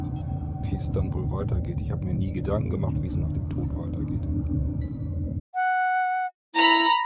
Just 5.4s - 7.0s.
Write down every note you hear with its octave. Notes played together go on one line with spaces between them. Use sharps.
F#5
E4 A#5 B5